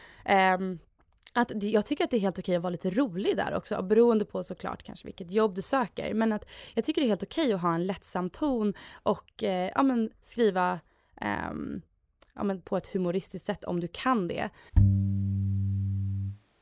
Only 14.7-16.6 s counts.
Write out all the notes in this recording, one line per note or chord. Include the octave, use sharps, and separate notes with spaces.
G2